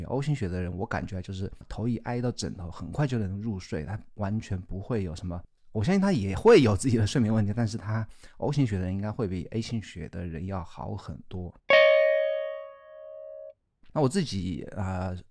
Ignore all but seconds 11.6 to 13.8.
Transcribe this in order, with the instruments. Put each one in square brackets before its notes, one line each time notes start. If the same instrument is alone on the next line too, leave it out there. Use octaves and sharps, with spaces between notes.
[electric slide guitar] C#5 D#5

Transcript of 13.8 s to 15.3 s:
那我自己啊。